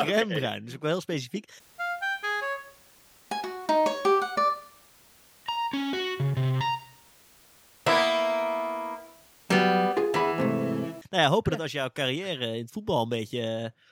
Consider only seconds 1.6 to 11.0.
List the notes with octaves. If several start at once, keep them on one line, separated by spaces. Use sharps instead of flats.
F5
G5
G#4
C#5
G#5
F#4
D#4
C#5
G4
F#5
D5
A#5
C#4
F#4
C#3
C3
A#5
A#3 B3 E4 E5
F#3 G3 B3
F4 G#4
E2 E3 G#4 B5
G#2 C3 A3